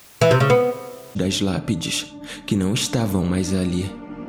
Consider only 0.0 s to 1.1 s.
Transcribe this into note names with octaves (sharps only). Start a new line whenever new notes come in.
E3
C3
C#3
B3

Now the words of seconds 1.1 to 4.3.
das lápides, que não estavam mais ali.